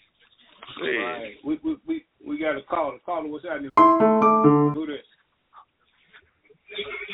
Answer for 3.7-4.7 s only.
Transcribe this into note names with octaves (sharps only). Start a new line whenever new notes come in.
E4 C6
A3
A3 D6
D3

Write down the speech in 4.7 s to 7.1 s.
Who this?